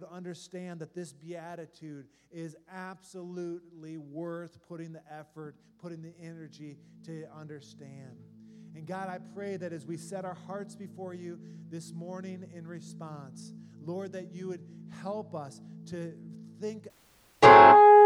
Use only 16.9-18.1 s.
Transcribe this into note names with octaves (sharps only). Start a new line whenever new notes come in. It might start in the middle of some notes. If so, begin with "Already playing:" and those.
A2 F#3 A3 C4 G#4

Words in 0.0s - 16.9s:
understand that this beatitude is absolutely worth putting the effort, putting the energy to understand. And God, I pray that as we set our hearts before you this morning in response, Lord, that you would help us to think